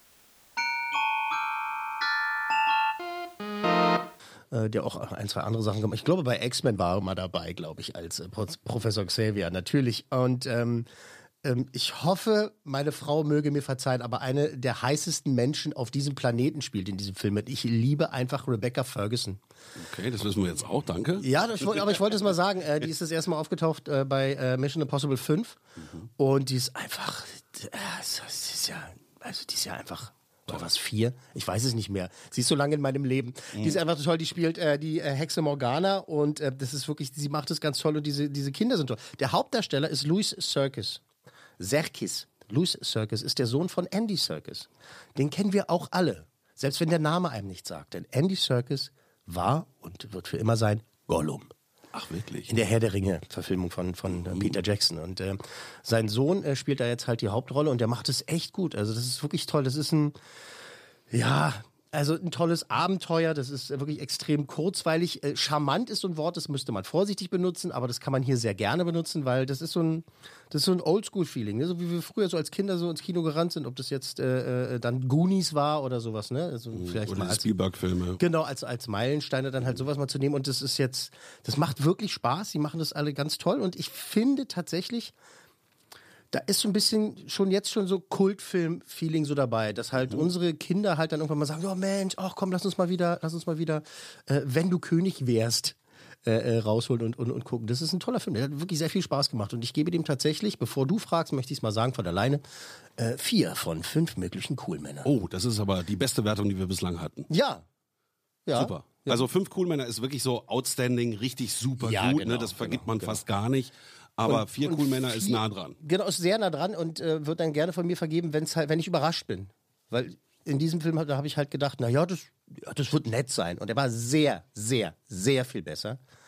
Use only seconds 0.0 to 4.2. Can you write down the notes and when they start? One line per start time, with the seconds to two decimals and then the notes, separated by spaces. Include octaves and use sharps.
0.57 A#5 F#6 C#7 D7
0.92 A5 C#6 D#7 G7
1.31 D6 E6 F6 G6 D7
2.01 D6 F6 F#6 A6 B6
2.50 A5 E7 F7
2.67 A5 C#6 F6
2.99 F4
3.40 G#3
3.64 F3 A3 D#4 F4 A#4 D#5